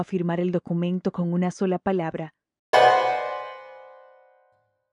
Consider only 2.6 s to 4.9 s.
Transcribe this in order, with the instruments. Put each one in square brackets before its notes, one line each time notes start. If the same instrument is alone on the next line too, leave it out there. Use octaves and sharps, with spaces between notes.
[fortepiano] B4 C5 D5 D#5 F#5 G#5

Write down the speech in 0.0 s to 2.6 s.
firmar el documento con una sola palabra